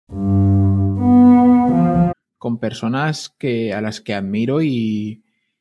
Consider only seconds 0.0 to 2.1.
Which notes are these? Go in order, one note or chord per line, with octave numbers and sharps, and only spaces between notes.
G2
B3
F3